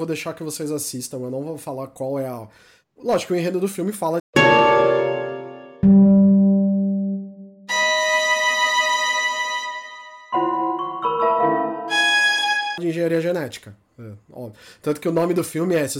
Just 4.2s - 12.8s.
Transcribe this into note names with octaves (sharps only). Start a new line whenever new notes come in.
C3 F4 A4 A#4 C#5 D5
G3
D#5 B5
E4 F4 C5 F#5 B5 C6
C#6
A#4 B5 C#6 E6
A#4 B4 E5 A5 B5 E6
C#4 E4 A4 F5
G#5 G#6